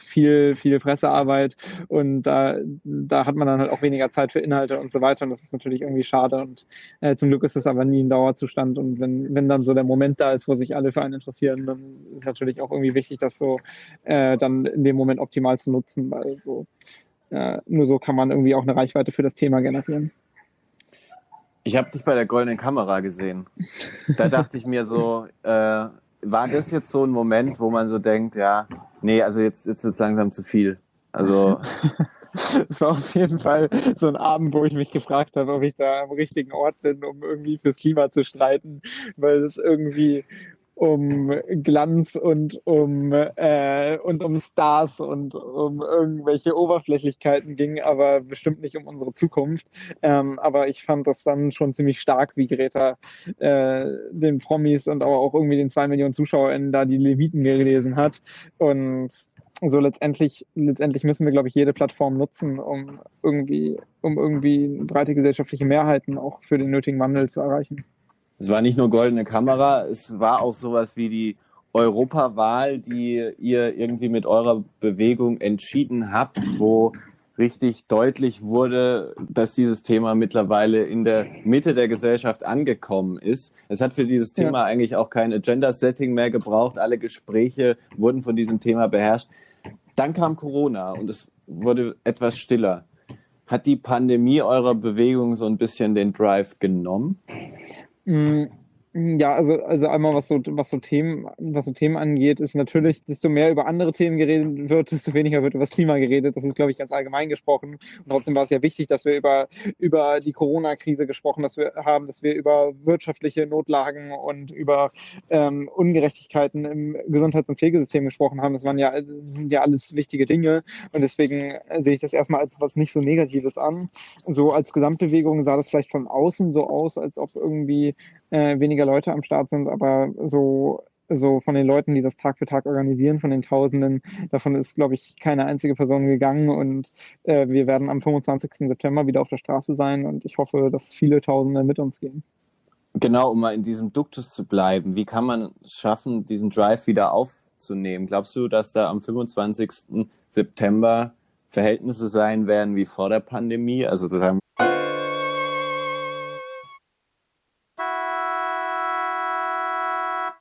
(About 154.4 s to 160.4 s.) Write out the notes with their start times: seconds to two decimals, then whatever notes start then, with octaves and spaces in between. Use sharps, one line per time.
154.59 D3 F4 B4 C5 D#5 F#5 C#6
157.79 E4 F#4 E5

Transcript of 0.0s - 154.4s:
viel, viel Pressearbeit und da, da hat man dann halt auch weniger Zeit für Inhalte und so weiter und das ist natürlich irgendwie schade und äh, zum Glück ist das aber nie ein Dauerzustand und wenn, wenn dann so der Moment da ist, wo sich alle für einen interessieren, dann ist natürlich auch irgendwie wichtig, das so äh, dann in dem Moment optimal zu nutzen, weil so äh, nur so kann man irgendwie auch eine Reichweite für das Thema generieren. Ich habe dich bei der goldenen Kamera gesehen. Da dachte ich mir so, äh, war das jetzt so ein Moment, wo man so denkt, ja, nee, also jetzt, jetzt wird es langsam zu viel. Also es war auf jeden Fall so ein Abend, wo ich mich gefragt habe, ob ich da am richtigen Ort bin, um irgendwie fürs Klima zu streiten, weil es irgendwie um Glanz und um äh, und um Stars und um irgendwelche Oberflächlichkeiten ging, aber bestimmt nicht um unsere Zukunft. Ähm, aber ich fand das dann schon ziemlich stark, wie Greta äh, den Promis und aber auch irgendwie den zwei Millionen ZuschauerInnen da die Leviten gelesen hat. Und so letztendlich, letztendlich müssen wir, glaube ich, jede Plattform nutzen, um irgendwie, um irgendwie breite gesellschaftliche Mehrheiten auch für den nötigen Wandel zu erreichen es war nicht nur goldene Kamera, es war auch sowas wie die Europawahl, die ihr irgendwie mit eurer Bewegung entschieden habt, wo richtig deutlich wurde, dass dieses Thema mittlerweile in der Mitte der Gesellschaft angekommen ist. Es hat für dieses Thema ja. eigentlich auch kein Agenda-Setting mehr gebraucht. Alle Gespräche wurden von diesem Thema beherrscht. Dann kam Corona und es wurde etwas stiller. Hat die Pandemie eurer Bewegung so ein bisschen den Drive genommen? Mm, ja, also, also einmal was so, was so Themen, was so Themen angeht, ist natürlich, desto mehr über andere Themen geredet wird, desto weniger wird über das Klima geredet. Das ist, glaube ich, ganz allgemein gesprochen. Und trotzdem war es ja wichtig, dass wir über, über die Corona-Krise gesprochen dass wir haben, dass wir über wirtschaftliche Notlagen und über ähm, Ungerechtigkeiten im Gesundheits- und Pflegesystem gesprochen haben. Das waren ja, das sind ja alles wichtige Dinge. Und deswegen sehe ich das erstmal als was nicht so Negatives an. So als Gesamtbewegung sah das vielleicht von außen so aus, als ob irgendwie äh, weniger Leute am Start sind, aber so so von den Leuten, die das Tag für Tag organisieren, von den Tausenden, davon ist, glaube ich, keine einzige Person gegangen und äh, wir werden am 25. September wieder auf der Straße sein und ich hoffe, dass viele Tausende mit uns gehen. Genau, um mal in diesem Duktus zu bleiben, wie kann man es schaffen, diesen Drive wieder aufzunehmen? Glaubst du, dass da am 25. September Verhältnisse sein werden wie vor der Pandemie? Also sagen